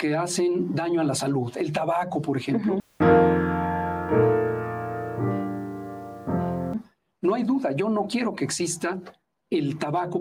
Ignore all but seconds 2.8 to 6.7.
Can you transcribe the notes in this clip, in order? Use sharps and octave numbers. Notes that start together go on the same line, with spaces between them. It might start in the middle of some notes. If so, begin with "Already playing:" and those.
F2 D#3 A#3 F4 A#4
A#2 A3 D#4 A#4
A#2 G3 D4 G4
F2 C3 F3 C4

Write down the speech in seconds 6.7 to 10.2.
-huh. no hay duda, yo no quiero que exista el tabaco